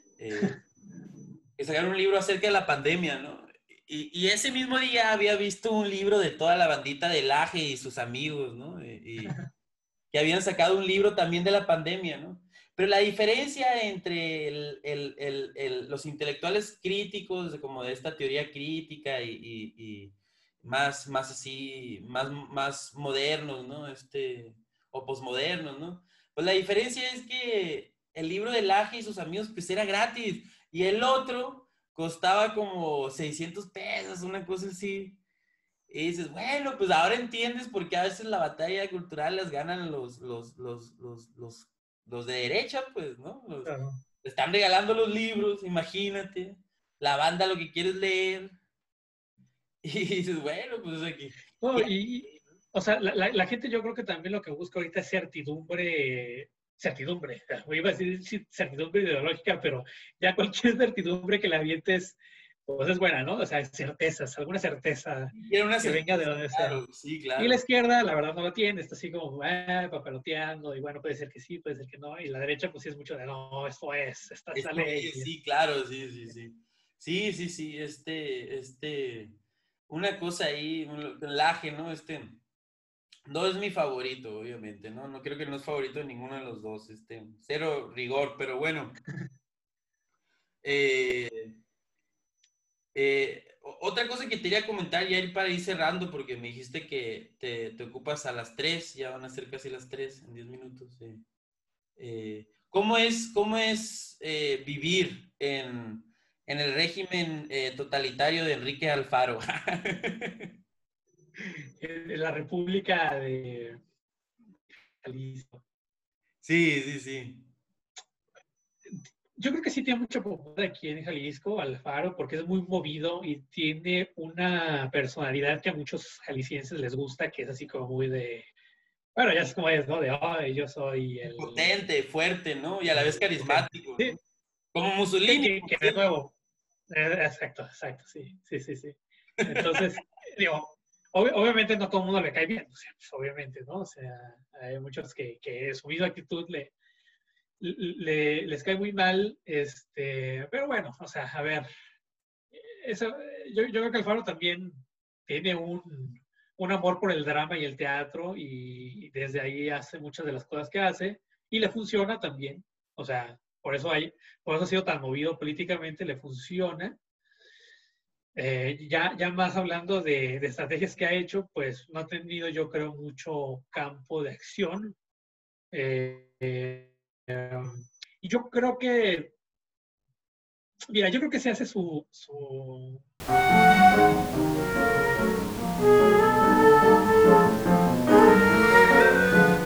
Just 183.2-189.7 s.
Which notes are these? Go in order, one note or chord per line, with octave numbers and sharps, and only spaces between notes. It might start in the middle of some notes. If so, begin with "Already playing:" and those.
C3 F#5
F3 A3
G2
D#3 G#3 C4
E2
C3 D#3
F#3 A#4
A#3 C#4 F4 A4
C#3
F#3 A3 C#4
G#2
F3 A#3
B2 G#4
F#3 A3
B2 A4
G3 B3 D#4
D3
G3 A#3 D#4
G#2 A4
F3 G#3 C#4
A2
F3 A3 C4
B2
G#3 B3 D#4 G#4
A4
G2 A#4
E3 A3
F#3
A#3 C#4 F#4 A4
C5
F#2 B4 C5
D3 F3 G#3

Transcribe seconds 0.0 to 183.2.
eh, que sacaron un libro acerca de la pandemia, ¿no? Y, y, ese mismo día había visto un libro de toda la bandita de Laje y sus amigos, ¿no? Y, que habían sacado un libro también de la pandemia, ¿no? Pero la diferencia entre el, el, el, los intelectuales críticos, como de esta teoría crítica y, y, más, más así, más, más modernos, ¿no? Este, o posmodernos, ¿no? Pues la diferencia es que el libro de Laje y sus amigos, pues era gratis, y el otro costaba como 600 pesos, una cosa así. Y dices, bueno, pues ahora entiendes por qué a veces la batalla cultural las ganan los, los, los, los, los los de derecha, pues, ¿no? Están regalando los libros, imagínate. La banda lo que quieres leer. Y dices, bueno, pues aquí. y, o sea, la, la, gente yo creo que también lo que busca ahorita es certidumbre, certidumbre, iba a decir certidumbre ideológica, pero ya cualquier certidumbre que la avientes pues es buena, ¿no? O sea, certezas, alguna certeza una que venga de donde claro, Sí, claro. Y la izquierda, la verdad, no lo tiene, está así como ah, papaloteando, y bueno, puede ser que sí, puede ser que no, y la derecha, pues sí es mucho de no, esto es, esta es la ley. Sí, claro, sí, sí, sí. Sí, sí, sí, este, este, una cosa ahí, un laje, ¿no? Este, no es mi favorito, obviamente, ¿no? No creo que no es favorito de ninguno de los dos, este, cero rigor, pero bueno. eh, eh, otra cosa que te quería comentar ya ir para ir cerrando, porque me dijiste que te, te, ocupas a las 3, ya van a ser casi las 3 en 10 minutos. Eh, ¿Cómo es, cómo es eh, vivir en, en, el régimen totalitario de Enrique Alfaro? en la República de Jalisco. Sí, sí, sí yo creo que sí tiene mucho popular aquí en Jalisco, Alfaro, porque es muy movido y tiene una personalidad que a muchos jaliscienses les gusta, que es así como muy de, bueno, ya es como es, ¿no? De, ay, yo soy el... Potente, fuerte, ¿no? Y a la vez carismático. Sí. Como Mussolini. Que, de nuevo. Eh, exacto, exacto, sí, sí, sí, sí. Entonces, digo, obviamente no todo el mundo le cae bien, pues, obviamente, ¿no? O sea, hay muchos que, que su misma actitud le, le, les cae muy mal, este, pero bueno, o sea, a ver, eso, yo, yo creo que Alfaro también tiene un, un, amor por el drama y el teatro y desde ahí hace muchas de las cosas que hace y le funciona también, o sea, por eso, hay, por eso ha sido tan movido políticamente, le funciona. Eh, ya, ya más hablando de, de, estrategias que ha hecho, pues no ha tenido yo creo mucho campo de acción. Eh, eh, y yo creo que, mira, yo creo que se hace su, su